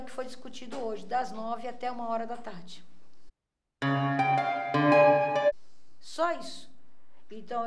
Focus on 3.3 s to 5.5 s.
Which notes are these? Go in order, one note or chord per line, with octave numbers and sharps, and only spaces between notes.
C#3
G5
F5
D3
G#5
D5